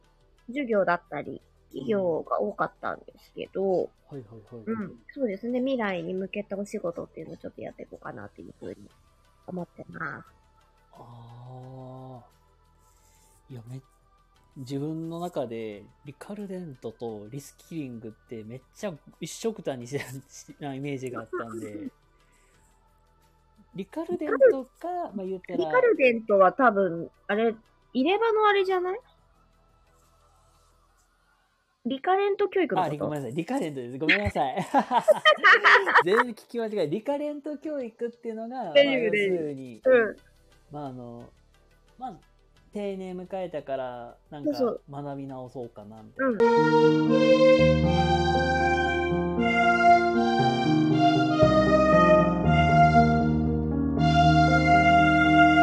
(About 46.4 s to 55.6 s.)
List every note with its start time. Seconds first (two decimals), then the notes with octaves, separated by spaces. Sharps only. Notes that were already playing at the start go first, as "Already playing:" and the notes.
Already playing: A#3 A#4
46.56 D#3
46.82 D#3
47.07 A#3 C5
47.32 D#3
47.58 D#2
47.83 F3 G5
48.09 F4
48.35 C4
48.60 F4
48.86 F4
49.11 F3
49.37 A#3 F5
49.63 F4
49.87 F4
50.14 A#3 G5
50.39 C3
50.64 D#3
50.90 C3 F5
51.15 C3
51.28 D#5
51.42 C2
51.67 C3
51.92 F3
52.19 F3
52.43 D#2 F5
52.69 D#2
52.95 A#3
53.20 D#2
53.46 A#3
53.71 C#4
53.97 D#2 F5
54.22 D#3
54.48 C4
54.73 G3
54.99 D#3
55.24 D#3